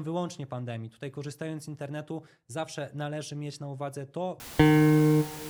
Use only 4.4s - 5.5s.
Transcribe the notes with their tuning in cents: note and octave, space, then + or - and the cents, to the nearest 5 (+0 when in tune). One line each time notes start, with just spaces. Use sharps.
D#3 -30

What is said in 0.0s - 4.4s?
wyłącznie pandemii. Tutaj korzystając z internetu zawsze należy mieć na uwadze to,